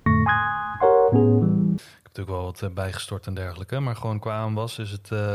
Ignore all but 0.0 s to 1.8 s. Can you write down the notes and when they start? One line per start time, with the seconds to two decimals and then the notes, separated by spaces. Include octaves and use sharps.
0.06 F2 A2 D3 A3 C#6 A#6
0.26 G#5 C6 D#6 F#6 G#6
0.81 G4 A#4 C#5 F#5 C6
1.12 A2 B3 C#4 G#4
1.42 E3 G3